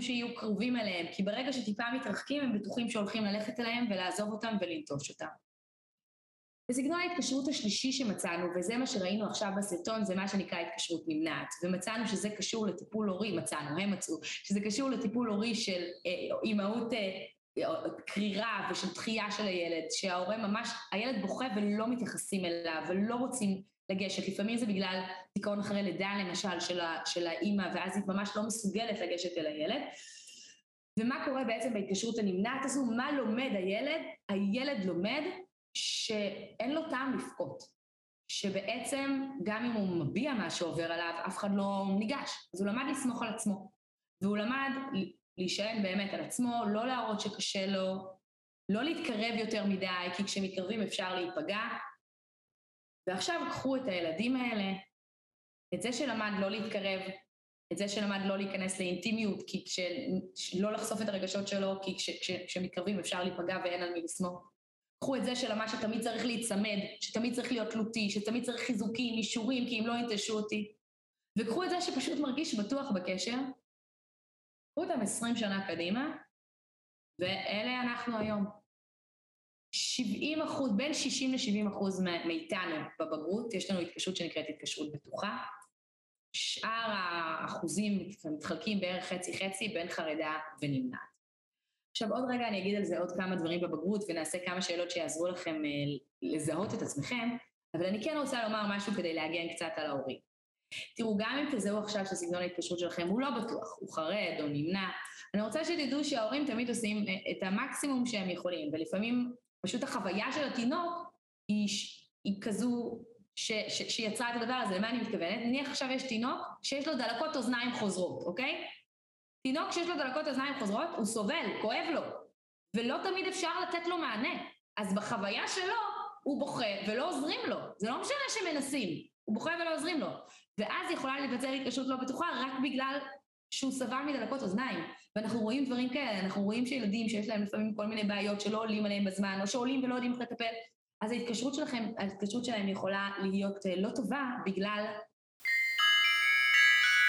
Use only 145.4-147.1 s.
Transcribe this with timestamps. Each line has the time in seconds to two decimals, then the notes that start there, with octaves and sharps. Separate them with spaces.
145.45 A#6 C7
145.78 D#6 E6 G#6 F#7
146.04 D7
146.22 C#7
146.53 G#6 A6 B6 F7
146.82 F#6 D7